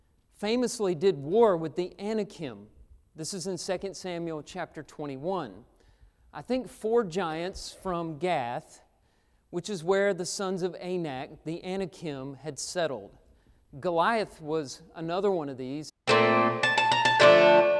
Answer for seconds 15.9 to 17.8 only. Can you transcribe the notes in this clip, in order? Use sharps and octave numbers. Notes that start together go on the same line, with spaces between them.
A#2 A3 C4
A5
A5
A#5
A5
D3 F3 A3 D4 E5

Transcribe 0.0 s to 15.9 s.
famously did war with the Anakim. This is in 2 Samuel chapter 21. I think four giants from Gath which is where the sons of Anak, the Anakim, had settled. Goliath was another one of these.